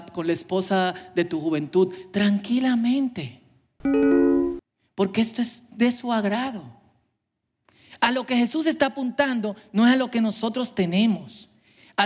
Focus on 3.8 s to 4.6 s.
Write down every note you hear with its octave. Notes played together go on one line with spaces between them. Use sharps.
C#4
A4
C#4
F4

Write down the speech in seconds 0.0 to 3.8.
con la esposa de tu juventud tranquilamente,